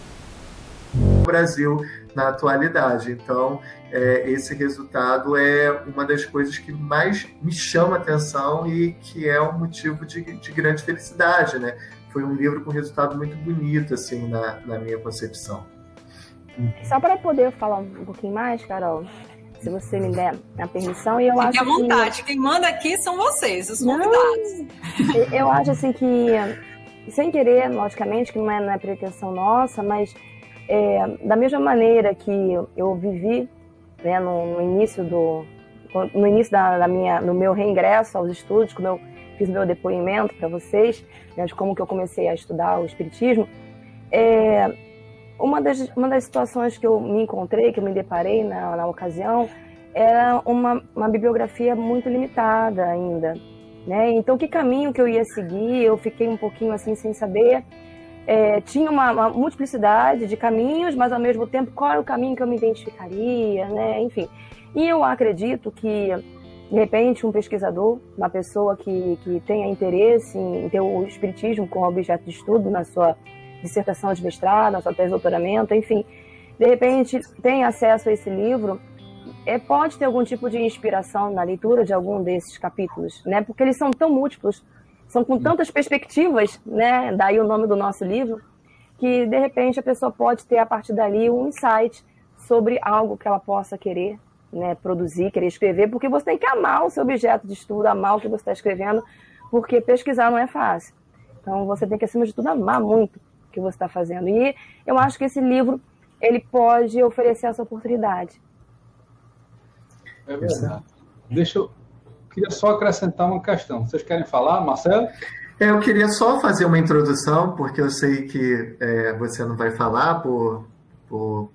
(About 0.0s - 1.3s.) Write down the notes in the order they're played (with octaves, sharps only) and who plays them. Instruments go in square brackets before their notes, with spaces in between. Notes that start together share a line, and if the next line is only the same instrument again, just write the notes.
[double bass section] F#1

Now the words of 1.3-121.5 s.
Brasil na atualidade. Então, é, esse resultado é uma das coisas que mais me chama atenção e que é um motivo de, de grande felicidade, né? Foi um livro com resultado muito bonito, assim, na, na minha concepção. Só para poder falar um pouquinho mais, Carol, se você me der a permissão, e eu Fique acho à vontade, que... quem manda aqui são vocês, os convidados. Não, eu acho assim que, sem querer, logicamente, que não é na pretensão nossa, mas é, da mesma maneira que eu vivi né, no, no início do no início da, da, minha no meu reingresso aos estudos, quando eu fiz meu depoimento para vocês, né, de como que eu comecei a estudar o Espiritismo, é, uma das, uma das situações que eu me encontrei, que eu me deparei na, na ocasião, era uma, uma bibliografia muito limitada ainda. Né? Então, que caminho que eu ia seguir? Eu fiquei um pouquinho assim sem saber. É, tinha uma, uma, multiplicidade de caminhos, mas ao mesmo tempo qual era o caminho que eu me identificaria, né? Enfim. E eu acredito que, de repente, um pesquisador, uma pessoa que, que tenha interesse em ter o espiritismo como objeto de estudo na sua dissertação de mestrado, na sua tese de doutoramento, enfim, de repente tem acesso a esse livro é, pode ter algum tipo de inspiração na leitura de algum desses capítulos, né? Porque eles são tão múltiplos, são com tantas perspectivas, né? Daí o nome do nosso livro, que de repente a pessoa pode ter a partir dali um insight sobre algo que ela possa querer, né? Produzir, querer escrever, porque você tem que amar o seu objeto de estudo, amar o que você está escrevendo, porque pesquisar não é fácil. Então você tem que acima de tudo amar muito o que você está fazendo. E eu acho que esse livro ele pode oferecer essa oportunidade é verdade. Deixa eu. Queria só acrescentar uma questão. Vocês querem falar, Marcelo? É, eu queria só fazer uma introdução, porque eu sei que é, você não vai falar por, por